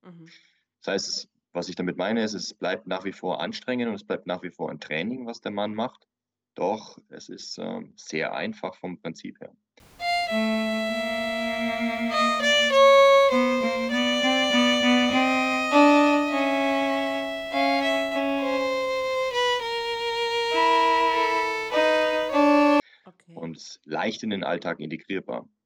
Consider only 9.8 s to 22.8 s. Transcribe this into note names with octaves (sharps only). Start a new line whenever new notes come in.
F5
A3 E5
A#3
D#5
D5
C#5
B3 C5
A#3
B3 D5
C4
B3
B3
C4 D#5
D4
C#4 E5
C#4 F5
E5
C#4
C5
B4
A#4
E4
A4
D#4 B4
D4 C#5